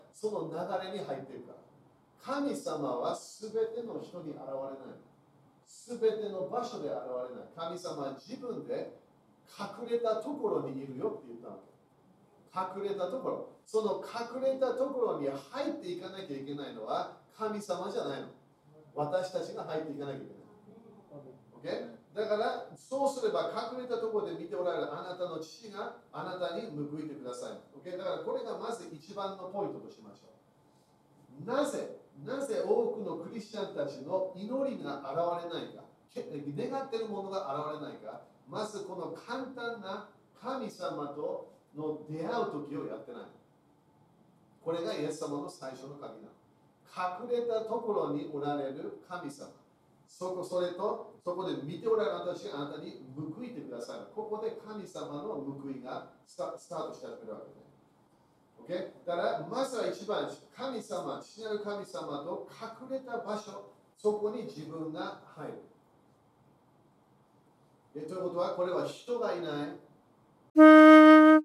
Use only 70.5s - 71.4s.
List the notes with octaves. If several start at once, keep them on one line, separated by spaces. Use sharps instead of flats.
D#4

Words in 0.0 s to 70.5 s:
その流れに入っているから。神様は全ての人に現れない。全ての場所で現れない。神様は自分で隠れたところにいるよって言ったわけ。隠れたところ。その隠れたところに入っていかなきゃいけないのは神様じゃないの。私たちが入っていかなきゃいけない。OK? だからそうすれば隠れたところで見ておられるあなたの父があなたに報いてください。Okay? だからこれがまず一番のポイントとしましょう。なぜ、なぜ多くのクリスチャンたちの祈りが現れないか、願っているものが現れないか、まずこの簡単な神様との出会う時をやってない。これがイエス様の最初の鍵なの。隠れたところにおられる神様。そこそれとそこで見ておられる私があなたに報いてくださる。ここで神様の報いがスタートしてくるわけね。OK? だからまずは一番神様、父なる神様と隠れた場所、そこに自分が入る。えということはこれは人がいない